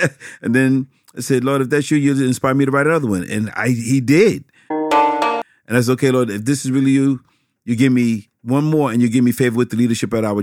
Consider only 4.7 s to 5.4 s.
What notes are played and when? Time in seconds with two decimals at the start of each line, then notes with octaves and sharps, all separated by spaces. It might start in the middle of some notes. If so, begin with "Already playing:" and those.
Already playing: D#3
4.91 D3
5.22 A#3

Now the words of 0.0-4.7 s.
and then I said, Lord, if that's you, you inspire me to write another one. And I he did.